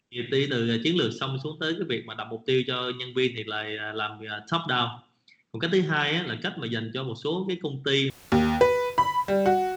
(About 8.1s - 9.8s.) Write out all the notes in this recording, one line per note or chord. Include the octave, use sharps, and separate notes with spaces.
D#2
B4
B5
G3
F#4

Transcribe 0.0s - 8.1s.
Thì đi từ à, chiến lược xong xuống tới cái việc mà đặt mục tiêu cho nhân viên thì là làm à, top down. Còn cách thứ hai á, là cách mà dành cho một số cái công ty